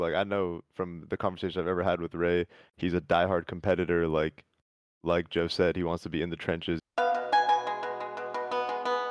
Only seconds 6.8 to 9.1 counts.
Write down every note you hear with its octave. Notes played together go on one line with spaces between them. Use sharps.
B3 F5
B2
B2 G#5
B2 G#5
G#3
B2
G#3
B2
B2
B3
G#3
B3